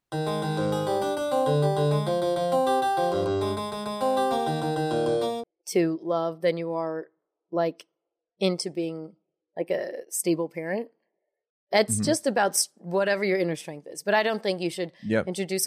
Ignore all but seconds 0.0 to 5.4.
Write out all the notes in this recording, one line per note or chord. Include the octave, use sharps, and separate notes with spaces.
D#3
G#3
D#3
G#2
G#4
G3
D4
D4
C4
D3
G3
D3
G#3
F3
F3
F3
C4
G4
G4
F3
G2
G2
G#3
G#3
G#3
G#3
C4
G4
A#3
D#3
D#3
D#3
A#2
A#2
A#3